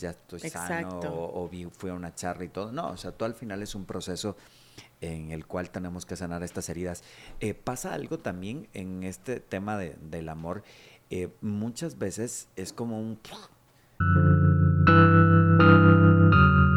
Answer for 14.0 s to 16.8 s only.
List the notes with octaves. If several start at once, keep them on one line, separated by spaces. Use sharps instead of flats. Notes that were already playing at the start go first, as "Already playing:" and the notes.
Already playing: F#2 D3 F3 E6 F#6
F#2 D3 F3
G2 E3 E6 F#6
G2 E3 D#6 F6
E2 C#3 F#3 D#6 F6